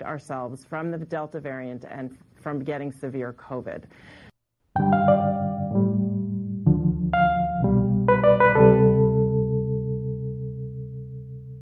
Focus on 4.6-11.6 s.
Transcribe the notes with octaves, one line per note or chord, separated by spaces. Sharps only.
G2 D3 G3 G5
F5
D5
A2 G3
D2 D3 F3
F5
C2 B2 G3
B4
D5
B4
D2 C3 G3 A4